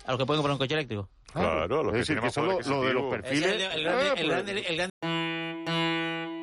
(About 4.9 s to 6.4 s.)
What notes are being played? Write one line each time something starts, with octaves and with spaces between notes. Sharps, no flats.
E3
E3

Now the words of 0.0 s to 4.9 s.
A los que pueden comprar un coche eléctrico. Ah, pues, claro, a los que, decir, que lo, de los perfiles. El, gran, ah, pues.